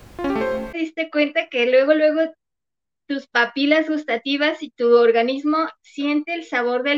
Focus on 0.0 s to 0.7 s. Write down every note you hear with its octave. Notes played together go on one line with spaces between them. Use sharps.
F4
C#4
G4
A3
C5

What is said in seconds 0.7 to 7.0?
diste cuenta que luego, luego tus papilas gustativas y tu organismo siente el sabor del